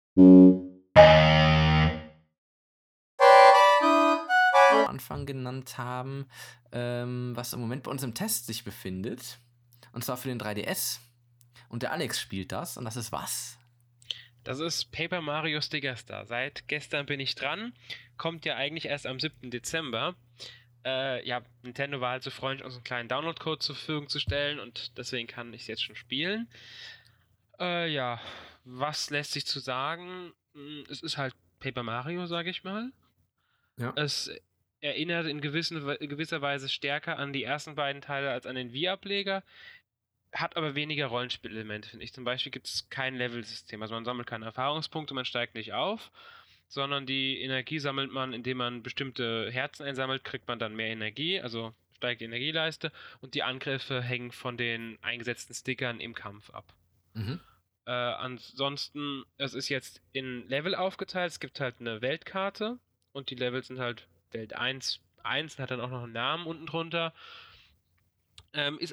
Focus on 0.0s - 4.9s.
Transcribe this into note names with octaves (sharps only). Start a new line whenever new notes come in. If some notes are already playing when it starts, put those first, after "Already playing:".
F#2
D#2 D#5 G#5
B4 C#5 D5 G5 A5 C6
D5 A5 B5
D4 E4 D#6 G6
F#5 F#6
C#5 F#5 G#5 A5 B5 D6
A3 C#4 D5 B5 G6